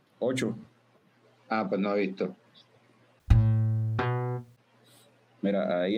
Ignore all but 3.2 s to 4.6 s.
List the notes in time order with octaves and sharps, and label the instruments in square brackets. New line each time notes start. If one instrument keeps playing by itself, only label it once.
[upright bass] A2
B2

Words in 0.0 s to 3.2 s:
Ocho. Ah, pues no he visto.